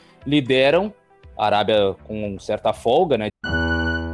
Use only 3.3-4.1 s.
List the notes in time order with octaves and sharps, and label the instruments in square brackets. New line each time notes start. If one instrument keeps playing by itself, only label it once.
[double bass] E2 [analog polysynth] F#6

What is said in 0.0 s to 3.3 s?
lideram. A Arábia com certa folga, né?